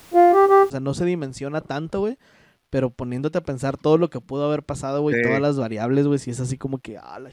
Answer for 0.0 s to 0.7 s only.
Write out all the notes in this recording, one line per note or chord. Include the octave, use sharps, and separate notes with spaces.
F4
G4
G4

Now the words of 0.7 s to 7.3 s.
sea, no se dimensiona tanto, güey. Pero poniéndote a pensar todo lo que pudo haber pasado, güey, Sí. todas las variables, güey, si es así como que, ah, la